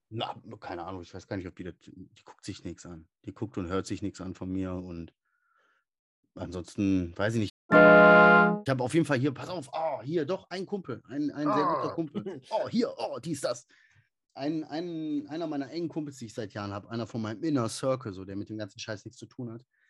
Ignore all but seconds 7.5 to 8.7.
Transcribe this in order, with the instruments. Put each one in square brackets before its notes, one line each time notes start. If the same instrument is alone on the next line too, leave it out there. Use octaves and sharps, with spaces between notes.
[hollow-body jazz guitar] F3 D4 C6 [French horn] G#3 [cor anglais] F4 [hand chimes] B4 D#5 A6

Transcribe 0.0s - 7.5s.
Na, keine Ahnung, ich weiß gar nicht, ob die das, die guckt sich nichts an. Die guckt und hört sich nichts an von mir und ansonsten weiß ich nicht.